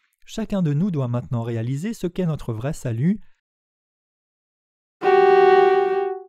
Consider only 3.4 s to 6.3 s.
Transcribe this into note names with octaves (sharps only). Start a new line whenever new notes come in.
F#4 G4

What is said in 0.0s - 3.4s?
chacun de nous doit maintenant réaliser ce qu'est notre vrai salut,